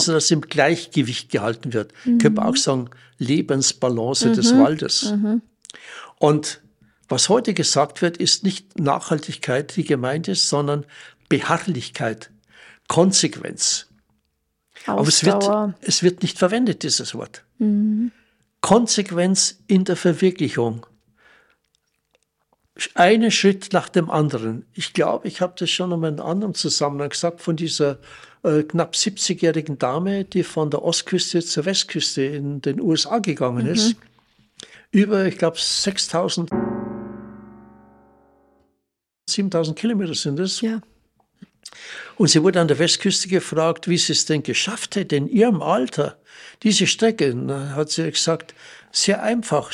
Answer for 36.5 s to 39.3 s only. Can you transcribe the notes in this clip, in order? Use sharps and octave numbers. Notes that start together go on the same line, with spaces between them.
C#2 A#2 F#4